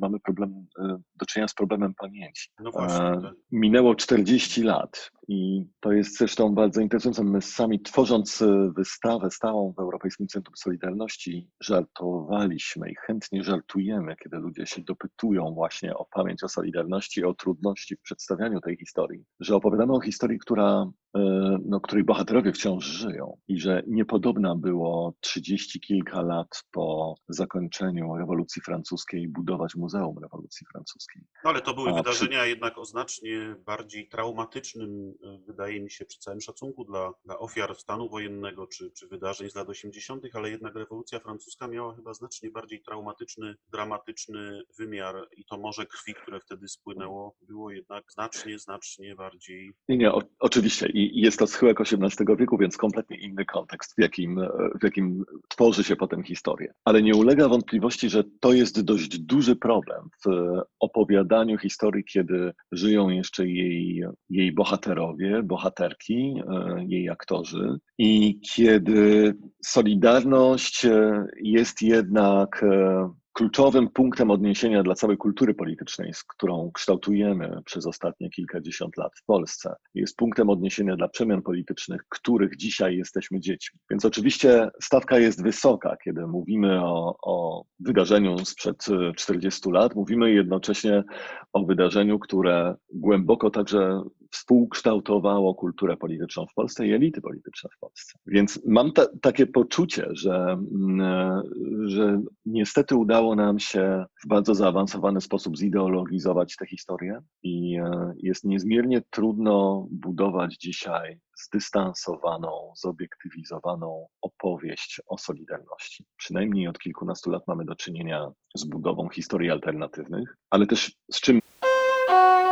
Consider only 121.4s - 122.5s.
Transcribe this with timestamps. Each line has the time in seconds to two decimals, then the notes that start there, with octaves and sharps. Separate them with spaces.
121.63 C5
122.08 F#4